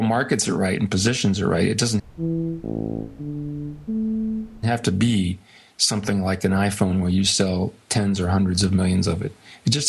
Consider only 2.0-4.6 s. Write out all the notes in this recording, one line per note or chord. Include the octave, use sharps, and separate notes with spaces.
E3
A1
D3
A3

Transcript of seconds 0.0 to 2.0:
markets it right and positions it right, it doesn't